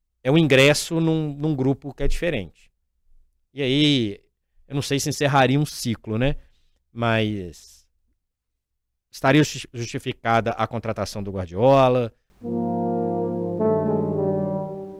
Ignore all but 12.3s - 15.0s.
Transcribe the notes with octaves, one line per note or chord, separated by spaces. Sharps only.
G#2 F3 A#3
G2 D#3 F#3 A3
G#3
G3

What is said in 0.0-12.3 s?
é o ingresso num, num grupo que é diferente. E aí, eu não sei se encerraria um ciclo, né? Mas estaria justificada a contratação do Guardiola,